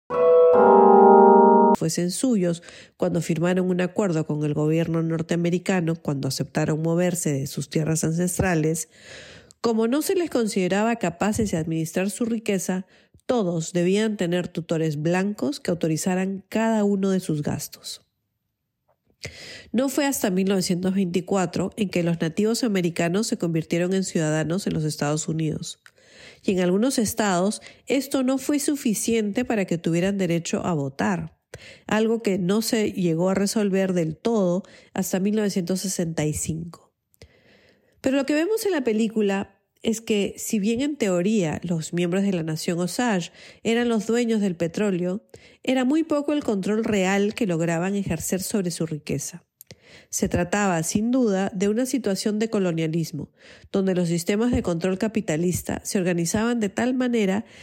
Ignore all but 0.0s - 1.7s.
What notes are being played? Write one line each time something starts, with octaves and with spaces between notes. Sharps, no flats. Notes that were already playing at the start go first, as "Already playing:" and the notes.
B4 C#5 D5 E5
G3 G#3 A#3 C4
D#4